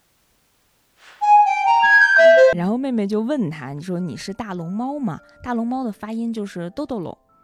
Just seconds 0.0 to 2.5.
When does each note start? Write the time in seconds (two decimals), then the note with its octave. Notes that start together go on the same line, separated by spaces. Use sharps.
1.22 G#5
1.46 G5
1.66 A#5
1.82 G#6
2.00 G6
2.18 E5
2.36 C5